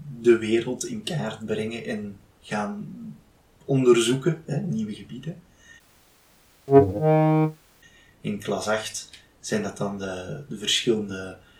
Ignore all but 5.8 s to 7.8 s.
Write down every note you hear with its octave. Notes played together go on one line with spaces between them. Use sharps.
C#3
G2
F#2
G#2
D#3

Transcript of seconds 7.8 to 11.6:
In klas 8 zijn dat dan de, de verschillende